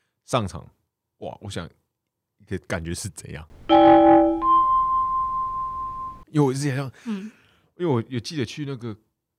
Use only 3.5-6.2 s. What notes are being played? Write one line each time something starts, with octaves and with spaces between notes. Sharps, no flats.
E4 D5 G5 G#5
C6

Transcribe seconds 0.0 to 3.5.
上场，哇，我想你的感觉是怎样？